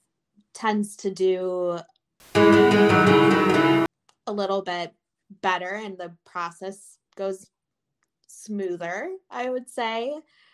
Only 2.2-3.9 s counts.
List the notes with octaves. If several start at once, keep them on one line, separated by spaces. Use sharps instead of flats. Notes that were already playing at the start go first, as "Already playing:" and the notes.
E3 G#3
G#3 B3
E3 G#3
D#3 F#3
C#3 E3
D#3 F#3
F#3
C#3 E3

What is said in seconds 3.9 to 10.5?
a little bit better and the process goes smoother i would say